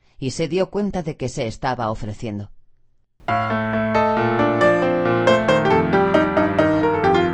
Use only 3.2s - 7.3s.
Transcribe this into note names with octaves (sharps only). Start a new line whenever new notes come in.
A2 F5
A3
A3
A4 D#5
A#2
D4
F3 D5
C4
A#2
A3 C5
D#3 C5
G4
F2 A4
G3 G4
G3 D#4
G2 D#4
D#3 D#4
D#3 A#4
A4
F2 G4
F4